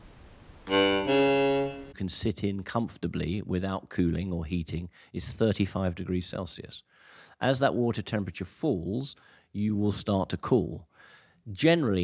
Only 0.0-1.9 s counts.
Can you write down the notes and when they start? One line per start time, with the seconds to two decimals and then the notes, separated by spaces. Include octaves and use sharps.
0.70 G2
1.07 C#3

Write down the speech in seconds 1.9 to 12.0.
can sit in comfortably without cooling or heating, is 35 degrees Celsius. As that water temperature falls, you will start to cool. Generally,